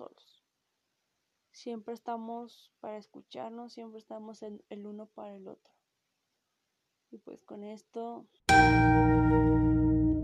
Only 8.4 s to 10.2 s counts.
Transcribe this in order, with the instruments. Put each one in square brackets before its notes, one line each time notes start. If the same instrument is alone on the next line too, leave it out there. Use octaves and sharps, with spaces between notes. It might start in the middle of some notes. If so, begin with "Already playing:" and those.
[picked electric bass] A#1 E2 [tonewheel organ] D#4 [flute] A#4 [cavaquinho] G5